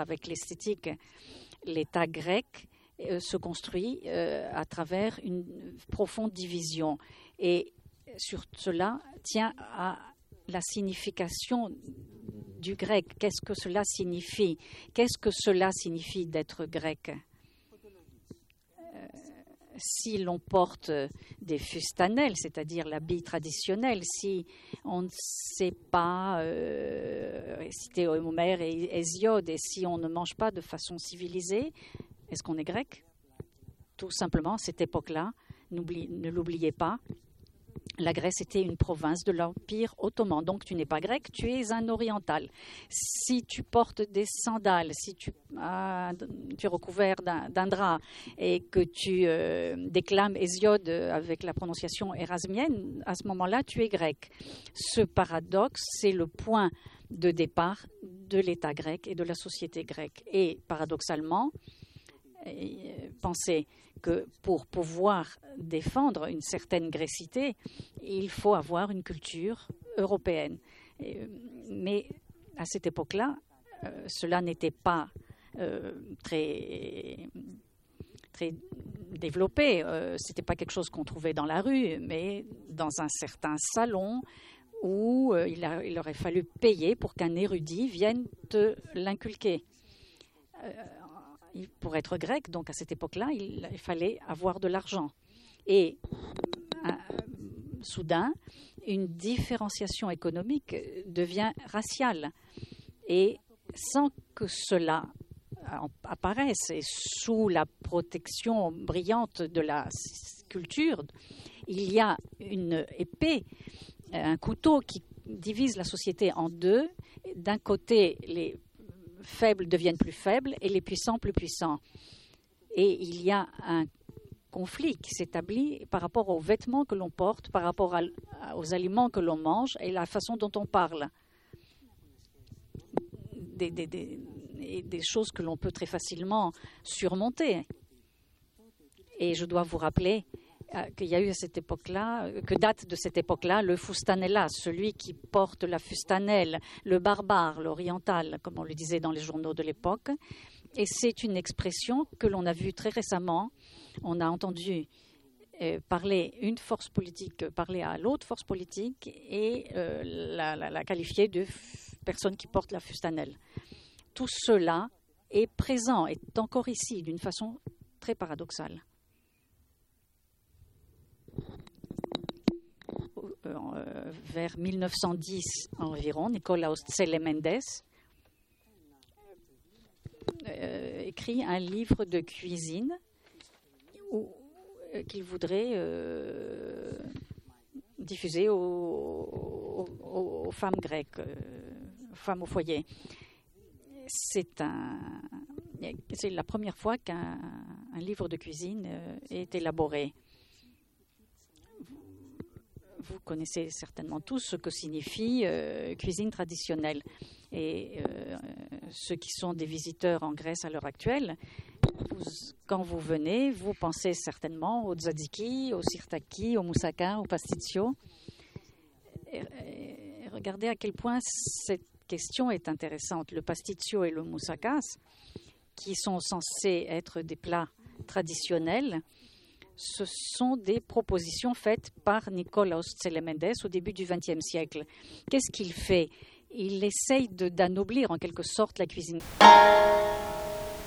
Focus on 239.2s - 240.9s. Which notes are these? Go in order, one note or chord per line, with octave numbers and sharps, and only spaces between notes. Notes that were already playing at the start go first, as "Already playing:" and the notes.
G#3 A3 F4 A#5